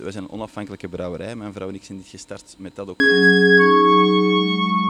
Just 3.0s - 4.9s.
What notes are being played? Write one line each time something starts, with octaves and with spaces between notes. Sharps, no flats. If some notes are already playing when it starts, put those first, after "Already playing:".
Already playing: C#4 G#4 G#6
F#3
G#4
D#4 C#6
F#3
F#3
G#3
G#3